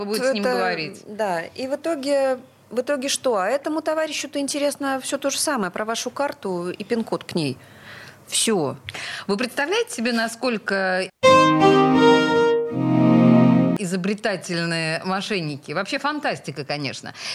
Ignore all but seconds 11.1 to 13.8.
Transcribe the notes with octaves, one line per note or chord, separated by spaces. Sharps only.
D#3 C4 D#4 C5
G4
A#4
C3 F3 A#3 D#4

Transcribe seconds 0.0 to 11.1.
вы будете это, с ним говорить. Да, и в итоге в итоге что? А этому товарищу-то интересно все то же самое про вашу карту и пин-код к ней. Все. Вы представляете себе, насколько